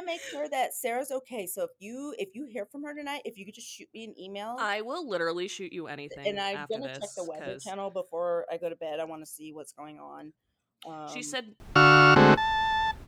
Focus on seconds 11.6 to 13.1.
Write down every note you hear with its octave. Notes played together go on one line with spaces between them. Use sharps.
D3 F#4 F5 C#6 E6 F6
D3 G#3 A3 C4 F#4
A5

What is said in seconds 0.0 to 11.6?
to make sure that Sarah's okay. So if you if you hear from her tonight, if you could just shoot me an email, I will literally shoot you anything. and I'm gonna this, check the weather 'cause channel before I go to bed. I want to see what's going on. Um, She said